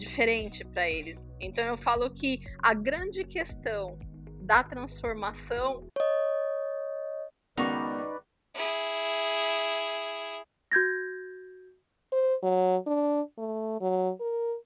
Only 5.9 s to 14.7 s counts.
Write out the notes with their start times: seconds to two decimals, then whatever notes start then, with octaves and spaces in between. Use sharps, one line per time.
5.96 C#5 D#5
7.57 C#2 D#3 B3 D#4 F#4 B4 D5 C#6
8.54 E4 G#4
10.72 F#4 G6 G#6 A#6
12.12 C5
12.43 F#3
12.87 D4
13.38 A3
13.81 F#3
14.20 A#4